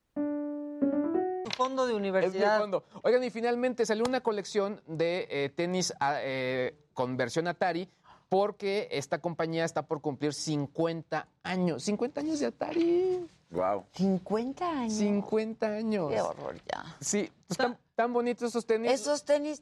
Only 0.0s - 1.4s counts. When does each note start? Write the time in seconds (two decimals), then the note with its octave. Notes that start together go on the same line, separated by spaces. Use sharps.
0.16 D4
0.82 C#4
0.92 D4
1.04 E4
1.14 F#4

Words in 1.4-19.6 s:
tu fondo de Es mi universidad. fondo. Oigan, y finalmente salió una colección de eh, tenis ah, eh, con versión Atari porque esta compañía está por cumplir 50 años. 50 años de Atari. Wow. 50 años. 50 años. Qué horror ya. Sí, están tan bonitos esos tenis. Esos tenis